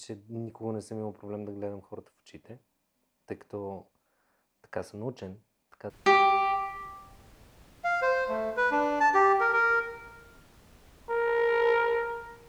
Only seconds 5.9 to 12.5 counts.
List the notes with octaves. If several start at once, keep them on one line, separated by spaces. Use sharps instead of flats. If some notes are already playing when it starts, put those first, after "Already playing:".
G4
F5
C5
A3
B4
D4
A5
G4
A#4
A#4
A#4